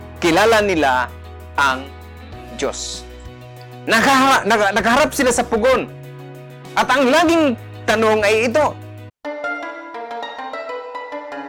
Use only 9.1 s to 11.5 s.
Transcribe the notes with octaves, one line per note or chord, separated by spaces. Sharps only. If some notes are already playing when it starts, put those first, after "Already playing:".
D4
F5
E4
A#3
A#3
A#5
C4
E5
B4
B5
D4
C#3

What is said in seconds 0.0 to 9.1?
kilala nila ang Diyos. Nakaha, naka, nakaharap sila sa pugon. At ang laging tanong ay ito,